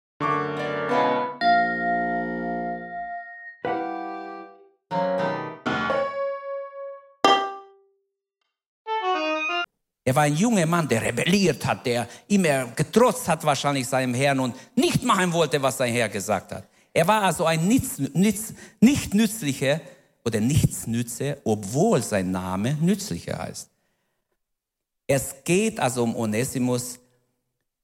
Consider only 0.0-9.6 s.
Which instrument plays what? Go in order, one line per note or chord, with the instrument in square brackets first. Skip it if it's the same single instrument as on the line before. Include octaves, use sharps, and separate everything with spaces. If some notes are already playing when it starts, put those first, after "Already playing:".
[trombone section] F#2 A3 A#4 [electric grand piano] D3 C#6 D6
[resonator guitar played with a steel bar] B3 D5
[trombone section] B2 G#3 C#4 [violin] B3 [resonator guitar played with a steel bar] E4 F5 A5
[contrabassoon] A#1 [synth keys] F5 [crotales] A#6
[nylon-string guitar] G3 E4 [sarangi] G4 [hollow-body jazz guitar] B4 F5 F#5
[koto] F#3 A#3 C4 C#4
B2 D#3 A3 G4 D5
[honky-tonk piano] F1 D2 F6
C#5
[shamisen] G4
[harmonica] A4
F#4
D#4
D#6
F4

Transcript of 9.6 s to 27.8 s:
Er war ein junger Mann, der rebelliert hat, der immer getrotzt hat wahrscheinlich seinem Herrn und nicht machen wollte, was sein Herr gesagt hat. Er war also ein nichts, nichts, nicht nützlicher oder nichtsnütze, obwohl sein Name nützlicher heißt. Es geht also um Onesimus.